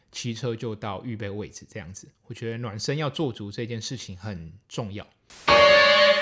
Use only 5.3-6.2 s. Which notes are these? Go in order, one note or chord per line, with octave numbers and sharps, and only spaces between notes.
G#3 C#5 D5 C#6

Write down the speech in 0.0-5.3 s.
骑车就到预备位置这样子。我觉得暖身要做足这件事情很重要。